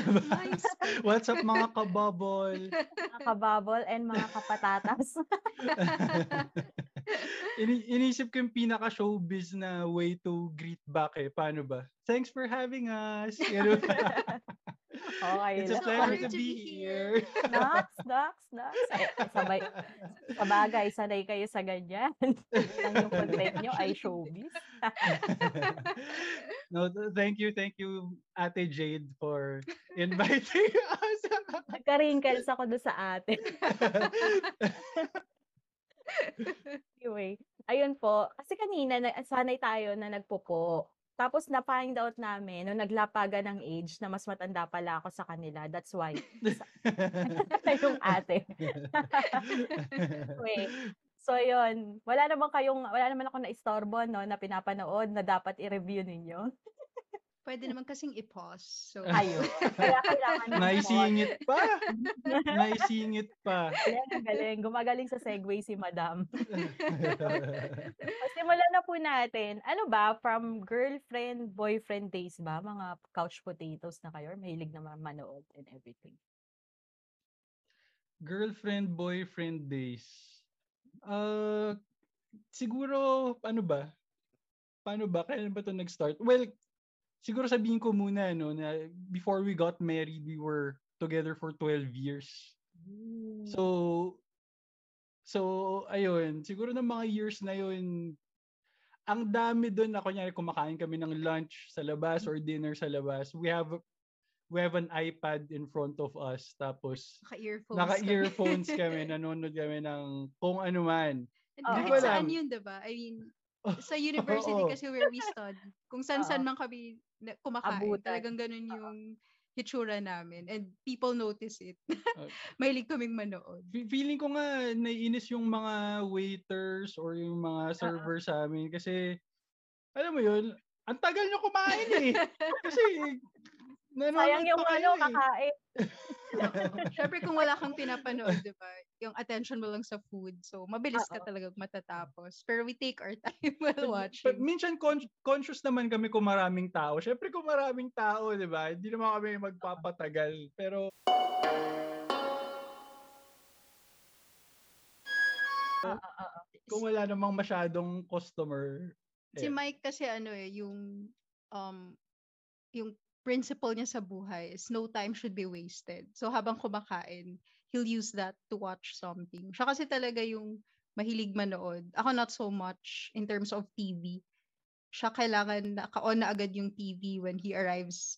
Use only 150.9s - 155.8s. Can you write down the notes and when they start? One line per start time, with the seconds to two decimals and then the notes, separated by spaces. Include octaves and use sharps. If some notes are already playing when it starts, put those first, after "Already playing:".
151.07 F#5
151.43 D#3
152.10 C#4
155.07 G#6
155.47 C#6